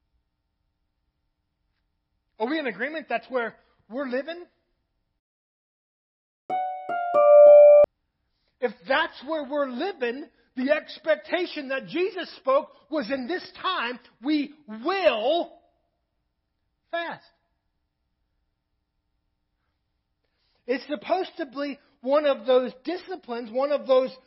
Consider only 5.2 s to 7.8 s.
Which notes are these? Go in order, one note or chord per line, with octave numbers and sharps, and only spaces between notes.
F#5
F5
D5
G5